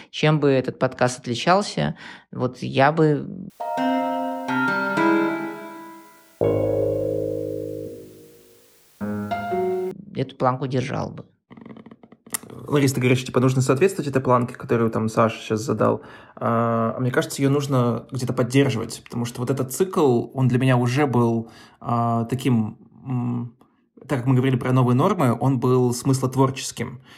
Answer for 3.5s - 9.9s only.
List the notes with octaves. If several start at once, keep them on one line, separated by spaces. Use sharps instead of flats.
D#5 F5 A#5
C4
C3 A5 A#5 F6
G3
G3 G#3 E4
G#1 C#5
G#2
F5
F#3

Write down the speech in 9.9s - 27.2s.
эту планку держал бы. Лариса, ты говоришь, типа, нужно соответствовать этой планке, которую там Саша сейчас задал. А, мне кажется, ее нужно где-то поддерживать, потому что вот этот цикл, он для меня уже был а, таким так как мы говорили про новые нормы, он был смыслотворческим.